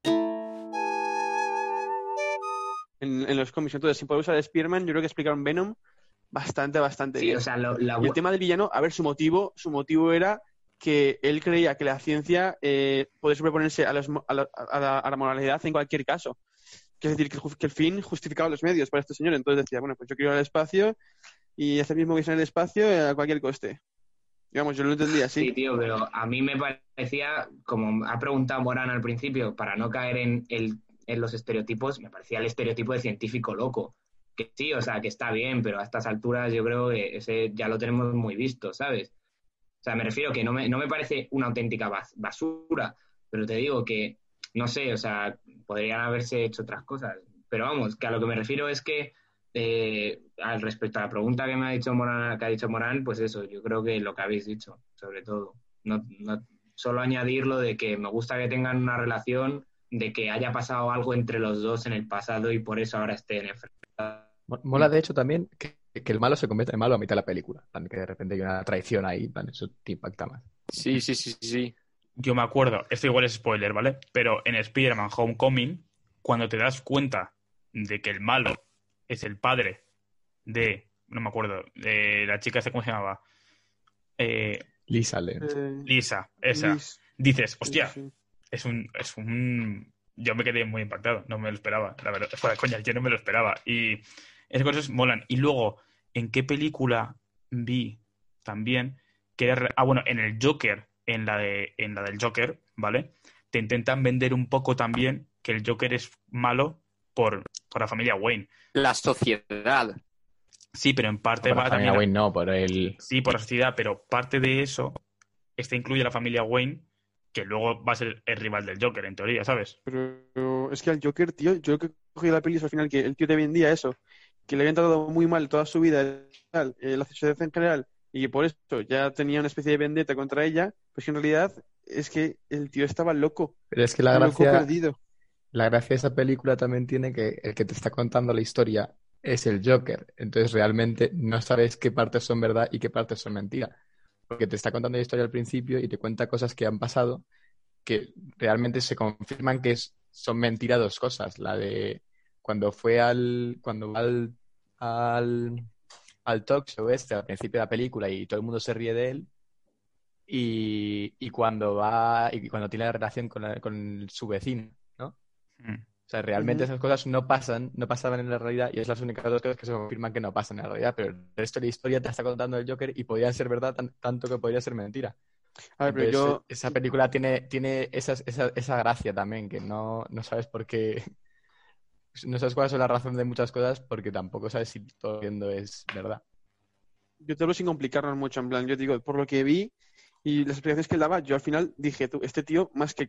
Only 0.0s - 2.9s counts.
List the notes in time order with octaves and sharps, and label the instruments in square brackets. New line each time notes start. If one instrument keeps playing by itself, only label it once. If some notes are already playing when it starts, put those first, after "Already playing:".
[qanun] A3 E4 A#5
[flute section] G4 B4 A5 [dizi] G#5
[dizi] D5
D#6